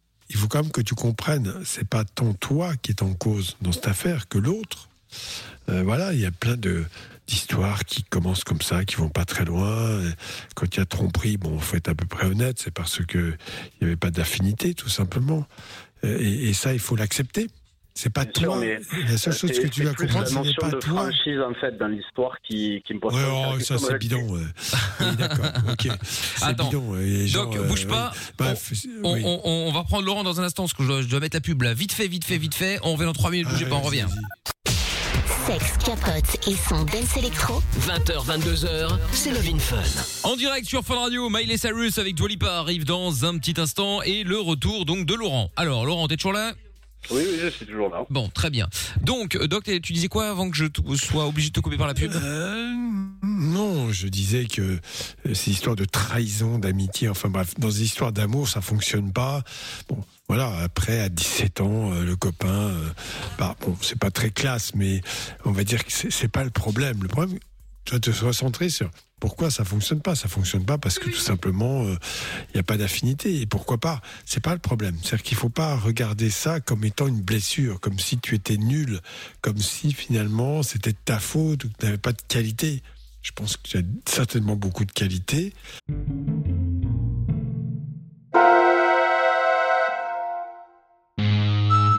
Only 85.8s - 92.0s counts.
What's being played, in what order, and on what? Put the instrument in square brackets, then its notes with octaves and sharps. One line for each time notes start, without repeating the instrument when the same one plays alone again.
[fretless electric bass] G1 D3
D3 C#4
D#3 A3
F2 B3 C4
A1 F#2 A#2
B2 D3 E3 A3
[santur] F4 A#4 G5 [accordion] C5 E5 F#5
[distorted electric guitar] G#2
[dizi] E6